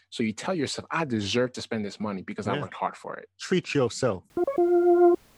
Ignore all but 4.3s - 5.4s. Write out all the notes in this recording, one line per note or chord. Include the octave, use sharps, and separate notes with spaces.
F4
C#5
F4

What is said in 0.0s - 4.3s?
So you tell yourself, I deserve to spend this money because I Yeah. worked hard for it. Treat yourself.